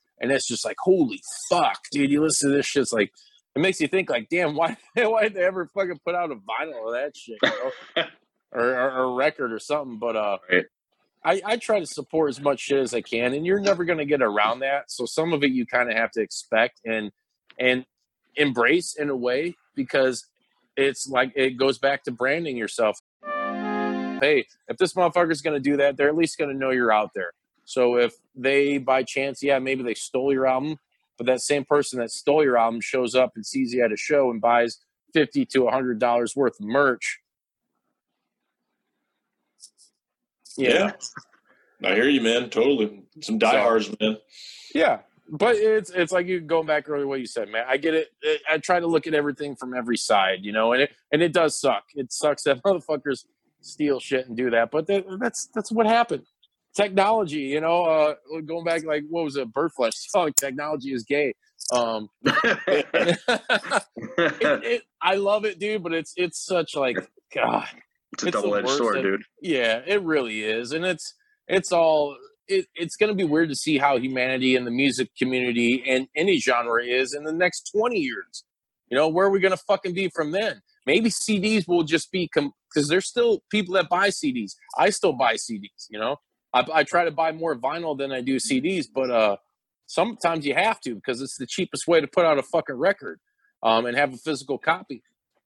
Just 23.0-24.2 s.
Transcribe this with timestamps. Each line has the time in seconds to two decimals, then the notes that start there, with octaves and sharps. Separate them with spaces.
23.25 G#3 C4 F4 D5
23.63 G#4